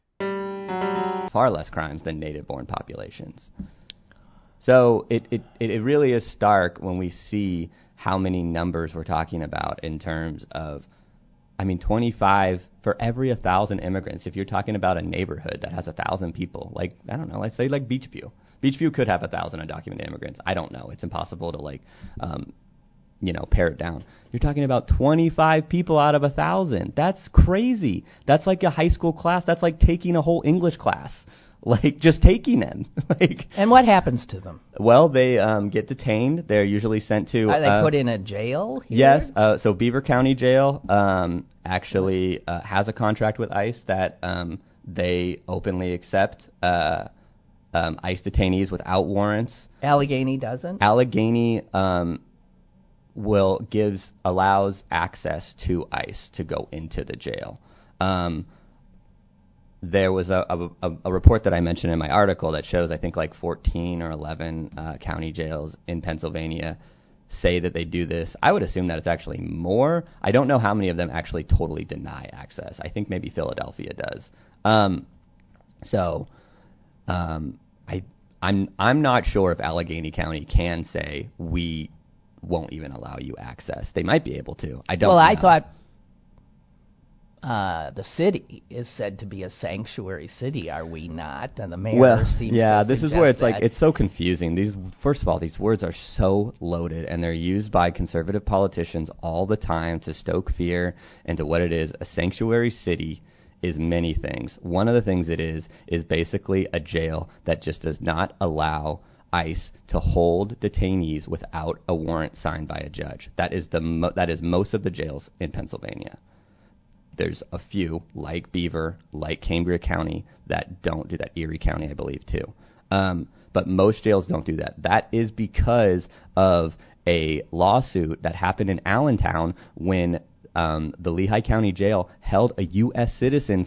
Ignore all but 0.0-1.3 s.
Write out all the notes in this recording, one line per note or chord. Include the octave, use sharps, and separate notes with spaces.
G3
F#3
G3
F#3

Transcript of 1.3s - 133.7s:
far less crimes than native-born populations. So it, it, it really is stark when we see how many numbers we're talking about in terms of, I mean, 25 for every 1,000 immigrants. If you're talking about a neighborhood that has 1,000 people, like, I don't know, let's say like Beechview. Beechview could have 1,000 undocumented immigrants. I don't know. It's impossible to like, um, you know, pare it down. You're talking about 25 people out of a 1,000. That's crazy. That's like a high school class. That's like taking a whole English class. Like just taking them. like And what happens to them? well, they um, get detained. They're usually sent to. Are they uh, put in a jail? Here? Yes. Uh, so Beaver County Jail um, actually uh, has a contract with ICE that um, they openly accept uh, um, ICE detainees without warrants. Allegheny doesn't. Allegheny um, will gives allows access to ICE to go into the jail. Um, there was a, a, a, a report that I mentioned in my article that shows I think like 14 or 11 uh, county jails in Pennsylvania say that they do this. I would assume that it's actually more. I don't know how many of them actually totally deny access. I think maybe Philadelphia does. Um, so um, I I'm I'm not sure if Allegheny County can say we won't even allow you access. They might be able to. I don't. well, I know. thought uh, the city is said to be a sanctuary city. Are we not? And the mayor well, seems yeah, this is where it's like it's so confusing. These first of all, these words are so loaded and they're used by conservative politicians all the time to stoke fear into what it is. A sanctuary city is many things. One of the things it is is basically a jail that just does not allow ICE to hold detainees without a warrant signed by a judge. That is the mo- that is most of the jails in Pennsylvania there's a few like Beaver, like Cambria County that don't do that. Erie County, I believe, too. Um, but most jails don't do that. That is because of a lawsuit that happened in Allentown when um, the Lehigh County Jail held a U.S. citizen